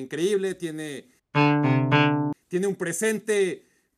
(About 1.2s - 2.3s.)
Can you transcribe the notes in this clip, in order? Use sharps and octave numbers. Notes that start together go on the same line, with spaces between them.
D3
C3
D3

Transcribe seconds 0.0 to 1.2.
increíble, tiene,